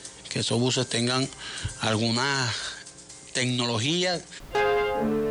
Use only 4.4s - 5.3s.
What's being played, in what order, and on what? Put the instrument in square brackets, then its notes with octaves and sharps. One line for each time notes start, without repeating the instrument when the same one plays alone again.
[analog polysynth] G#4 [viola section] C5 F5
[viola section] D3 A3